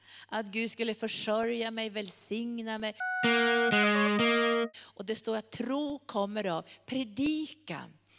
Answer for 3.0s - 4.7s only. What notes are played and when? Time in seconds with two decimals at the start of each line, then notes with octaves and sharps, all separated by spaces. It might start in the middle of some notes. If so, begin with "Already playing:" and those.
Already playing: F#5
3.24 A#3
3.72 G#3 F#5
3.84 D#5
3.95 C#5
4.07 D#5
4.19 A#3